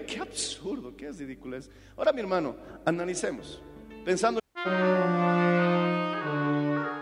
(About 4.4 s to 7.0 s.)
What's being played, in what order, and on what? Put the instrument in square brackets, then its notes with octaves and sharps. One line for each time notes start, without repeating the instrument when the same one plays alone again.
[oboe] F4
[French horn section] F#3 [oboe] D#4
[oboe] D4
[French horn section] F3
[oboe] D#4
G#4
[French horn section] D3 [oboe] F#4
[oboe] A#4
G#4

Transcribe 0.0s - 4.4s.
qué absurdo, qué ridiculez. Ahora, mi hermano, analicemos. Pensando